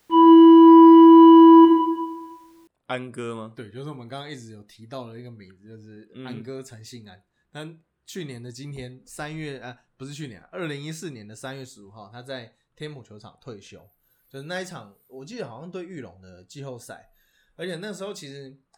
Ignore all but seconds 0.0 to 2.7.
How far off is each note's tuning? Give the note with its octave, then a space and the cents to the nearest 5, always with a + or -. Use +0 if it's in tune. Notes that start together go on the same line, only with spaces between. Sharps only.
E4 +0 B5 +0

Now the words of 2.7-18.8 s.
安哥吗？对，就是我们刚刚一直有提到的一个名字，就是安哥陈信安。那去年的今天三月啊，不是去年，二零一四年的三月十五号，他在天母球场退休。就是那一场，我记得好像对玉龙的季后赛，而且那时候其实